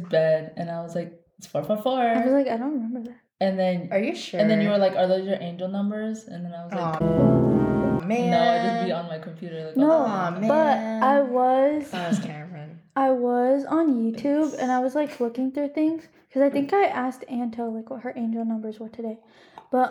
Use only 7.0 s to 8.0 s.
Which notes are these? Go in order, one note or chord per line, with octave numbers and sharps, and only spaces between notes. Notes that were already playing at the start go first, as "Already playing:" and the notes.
Already playing: C#2 E3
C3 F3 A3 C#4
C#2 D#3
C3 F3 A3 C#4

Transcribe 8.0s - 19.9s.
man. no, I just be on my computer. Like, No, oh, Aw, man. but I was that was Cameron. I was on YouTube and I was like looking through things because I think I asked Anto like what her angel numbers were today. But